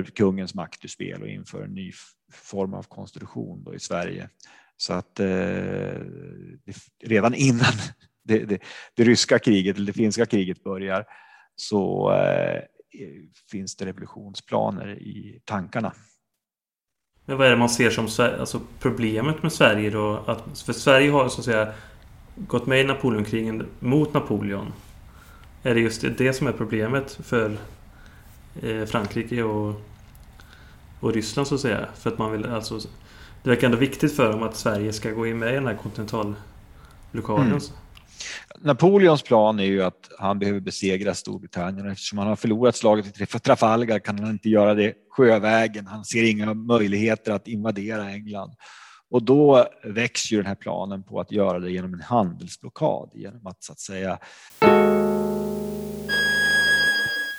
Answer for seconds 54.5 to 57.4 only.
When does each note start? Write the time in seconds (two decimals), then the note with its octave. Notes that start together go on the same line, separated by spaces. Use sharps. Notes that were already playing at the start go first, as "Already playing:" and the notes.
54.62 D#2 G#3 F#4 A4
56.10 G#6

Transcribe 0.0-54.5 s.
kungens makt ur spel och inför en ny form av konstitution då i Sverige. Så att eh, redan innan det, det, det, ryska kriget eller det finska kriget börjar så eh, finns det revolutionsplaner i tankarna. Men vad är det man ser som alltså problemet med Sverige då? Att, för Sverige har så att säga gått med i Napoleonkrigen mot Napoleon. Är det just det som är problemet för eh, Frankrike och, och Ryssland så att säga? För att man vill alltså... Det verkar ändå viktigt för dem att Sverige ska gå in med i den här kontinentalblockaden. Mm. Napoleons plan är ju att han behöver besegra Storbritannien eftersom han har förlorat slaget i Trafalgar kan han inte göra det sjövägen. Han ser inga möjligheter att invadera England. Och då väcks ju den här planen på att göra det genom en handelsblockad, genom att så att säga